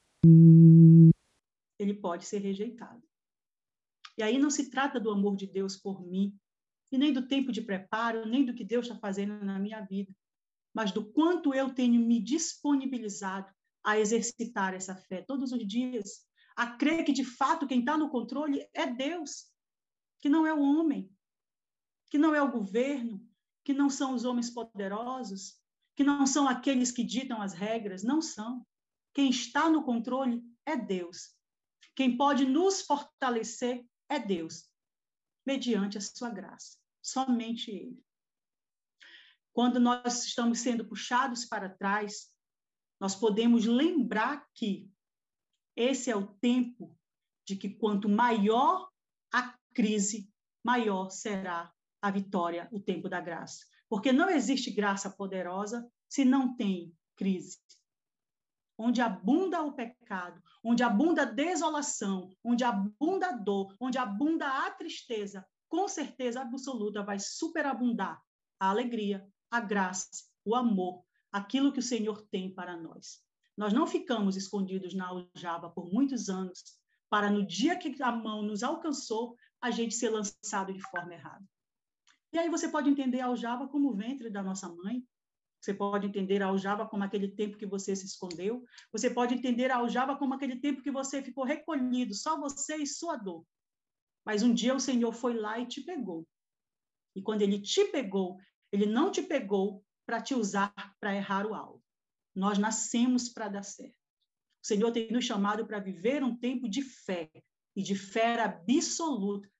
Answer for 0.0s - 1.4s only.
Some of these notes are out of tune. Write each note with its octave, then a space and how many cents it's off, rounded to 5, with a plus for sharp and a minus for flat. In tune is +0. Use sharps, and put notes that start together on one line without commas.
E3 -10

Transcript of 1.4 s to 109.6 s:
ele pode ser rejeitado. E aí não se trata do amor de Deus por mim, e nem do tempo de preparo, nem do que Deus está fazendo na minha vida, mas do quanto eu tenho me disponibilizado a exercitar essa fé todos os dias, a crer que de fato quem está no controle é Deus, que não é o homem, que não é o governo, que não são os homens poderosos, que não são aqueles que ditam as regras, não são. Quem está no controle é Deus. Quem pode nos fortalecer é Deus, mediante a sua graça somente Ele. Quando nós estamos sendo puxados para trás, nós podemos lembrar que esse é o tempo de que quanto maior a crise, maior será a vitória, o tempo da graça. Porque não existe graça poderosa se não tem crise. Onde abunda o pecado, onde abunda a desolação, onde abunda a dor, onde abunda a tristeza, com certeza absoluta vai superabundar a alegria, a graça, o amor, aquilo que o Senhor tem para nós. Nós não ficamos escondidos na aljava por muitos anos, para no dia que a mão nos alcançou, a gente ser lançado de forma errada. E aí você pode entender a aljava como o ventre da nossa mãe, você pode entender a aljava como aquele tempo que você se escondeu, você pode entender a aljava como aquele tempo que você ficou recolhido, só você e sua dor. Mas um dia o Senhor foi lá e te pegou. E quando ele te pegou, ele não te pegou para te usar para errar o alvo. Nós nascemos para dar certo. O Senhor tem nos chamado para viver um tempo de fé e de fé absoluta.